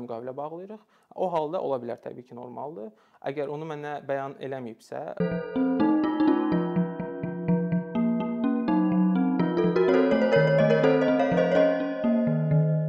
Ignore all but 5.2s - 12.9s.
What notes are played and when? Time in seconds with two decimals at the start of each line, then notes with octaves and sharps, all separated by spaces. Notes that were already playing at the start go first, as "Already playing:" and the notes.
Already playing: F3 A4 C5
5.32 F3
5.56 C4
5.80 A3 D#4
6.04 A3 F4
6.20 D#4
6.27 C#4 F4
6.52 F3 F4
6.76 F3
7.00 F3
7.23 F3
7.48 F3
7.72 F3
7.95 A#3
8.20 A#3
8.44 C#4
8.68 F#3 D#4
8.92 F#3
9.15 C4
9.39 F3 F4
9.57 F4 A4
9.64 F3
9.76 F#4 A#4
9.88 C4 C#5
9.94 A4 C5
10.11 A3 C#5
10.22 C5
10.32 D#3 A#4 C#5
10.47 C#5
10.58 A3 D#5
10.70 A#4 C#5
10.83 C4 A4 C5
11.01 C5 D#5
11.08 C4
11.19 C#5 F5
11.32 F3
11.37 C5 D#5
11.52 C#5
11.55 C#4 C5 D#5
11.80 C#4
12.04 A#3
12.27 D#3
12.51 D#3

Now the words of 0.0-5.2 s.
müqavilə bağlayırıq. O halda ola bilər təbii ki, normaldır. Əgər onu mənə bəyan eləməyibsə,